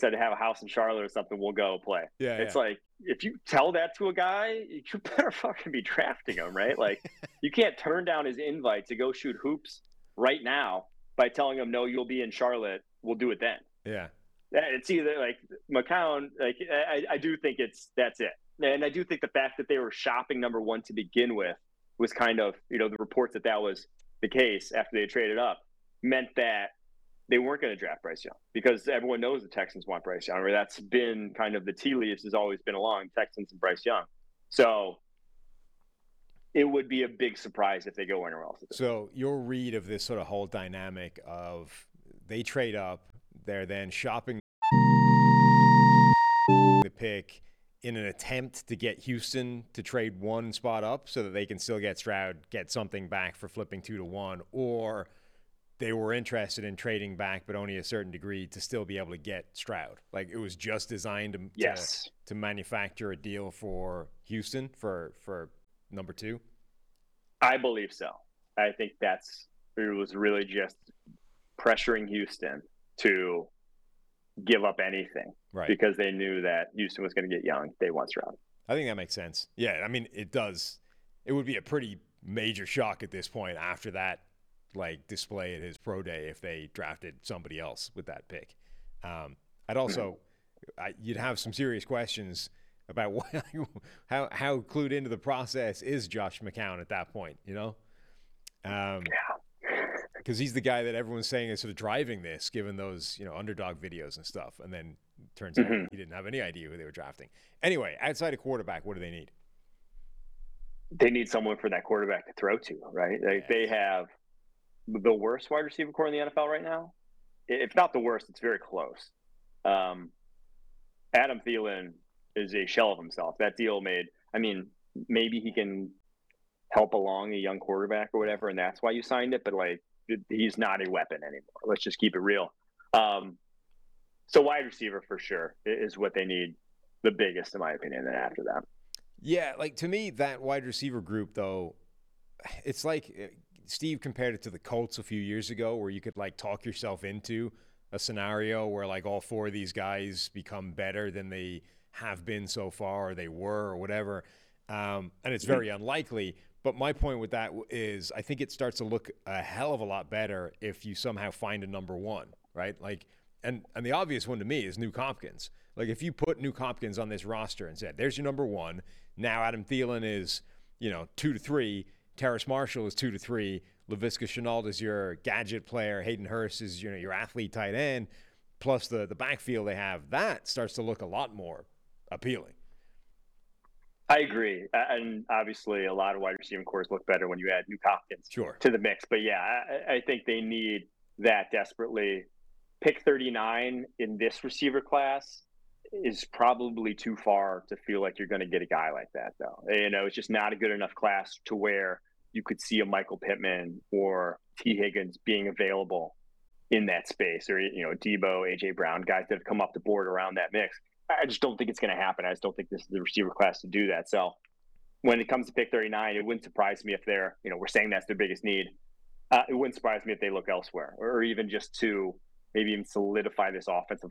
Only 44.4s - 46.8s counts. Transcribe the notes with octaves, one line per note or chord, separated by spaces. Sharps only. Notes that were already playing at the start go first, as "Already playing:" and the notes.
A5
C3 D#3 G3 A#3 A#5
C3 G3 D4 G4 A5